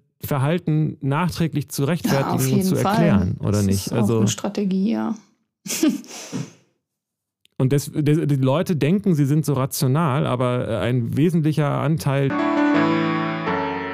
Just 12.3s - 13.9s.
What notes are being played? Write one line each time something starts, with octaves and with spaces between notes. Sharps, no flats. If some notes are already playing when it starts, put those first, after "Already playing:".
Already playing: A2 F#3 D4 F#4
E4
D4
A2 E3 E4
F#2 F#3 A4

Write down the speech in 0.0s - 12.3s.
Verhalten nachträglich zu rechtfertigen ja, und zu Fall. erklären, oder das nicht? Ist also auch eine Strategie, ja. Und das, das, die Leute denken, sie sind so rational, aber äh, ein wesentlicher Anteil